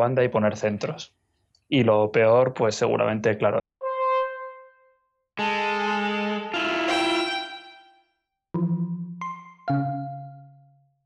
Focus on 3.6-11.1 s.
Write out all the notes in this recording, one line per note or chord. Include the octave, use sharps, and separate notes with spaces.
C5
G#3 A4
E4 F4
G5
E3 F3
C6
C#3 F5